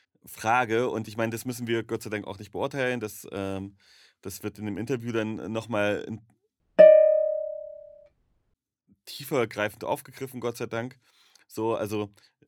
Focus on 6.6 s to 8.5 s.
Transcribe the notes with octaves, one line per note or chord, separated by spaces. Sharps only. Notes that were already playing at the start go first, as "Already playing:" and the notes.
D5 D#5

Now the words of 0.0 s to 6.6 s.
Frage und ich meine, das müssen wir Gott sei Dank auch nicht beurteilen. Das ähm, das wird in dem Interview dann nochmal